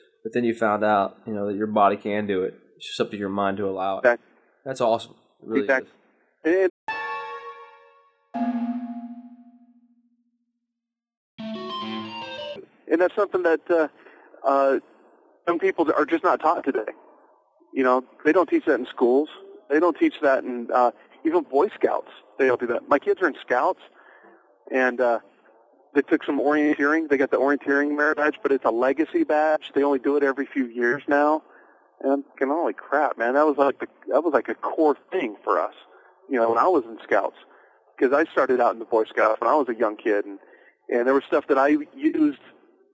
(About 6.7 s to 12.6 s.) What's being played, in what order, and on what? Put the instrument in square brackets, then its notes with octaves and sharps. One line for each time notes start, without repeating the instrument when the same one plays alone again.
[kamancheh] A#4 C#5 [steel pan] A5
[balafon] A#3 B3 F5
[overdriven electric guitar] A3
F#4
C6
A2
A#5
C5
D5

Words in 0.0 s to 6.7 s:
But then you found out, you know, that your body can do it. It's just up to your mind to allow it. Exactly. That's awesome. It really exactly. is.